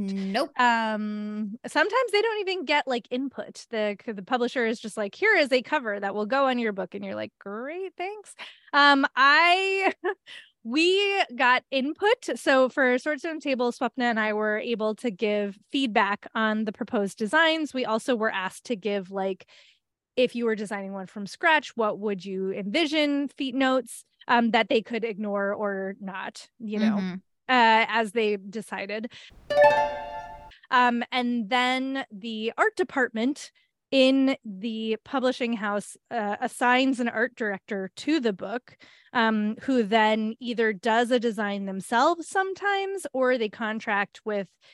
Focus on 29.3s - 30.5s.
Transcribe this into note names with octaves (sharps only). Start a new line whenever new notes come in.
D5
F#5
A5
C5
F5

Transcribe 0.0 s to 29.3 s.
Nope. Um sometimes they don't even get like input. The the publisher is just like here is a cover that will go on your book and you're like great thanks. Um I we got input. So for Swords Stone Table, Swapna and I were able to give feedback on the proposed designs. We also were asked to give like if you were designing one from scratch, what would you envision feet notes um, that they could ignore or not, you know, mm-hmm. uh, as they decided.